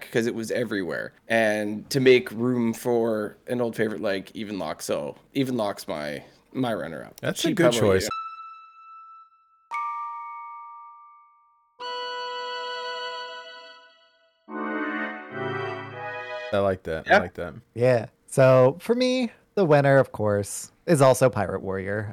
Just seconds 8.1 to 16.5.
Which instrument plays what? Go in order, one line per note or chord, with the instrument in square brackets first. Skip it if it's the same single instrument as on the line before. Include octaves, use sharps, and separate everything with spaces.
[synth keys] E6
[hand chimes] A#5 D6 C#7
[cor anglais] B4 [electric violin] E5 F#6
[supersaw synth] A3 D4 D#4 F#4 C5 F#5
A2 C#3 F#4 G4 E5 G6
B4 D#5 G#5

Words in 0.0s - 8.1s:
because it was everywhere. And to make room for an old favorite like Even Lock, so Even Lock's my my runner up. That's She a good choice.